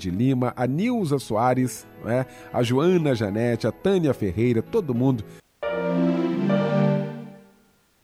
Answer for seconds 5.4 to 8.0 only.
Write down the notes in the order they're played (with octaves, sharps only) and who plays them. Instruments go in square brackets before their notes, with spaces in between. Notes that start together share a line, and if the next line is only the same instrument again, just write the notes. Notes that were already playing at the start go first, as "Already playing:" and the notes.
[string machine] F3 C4 E4 [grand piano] A#4 D5
[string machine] D3 G3 A#3 D4 G4
[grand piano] A#4 D5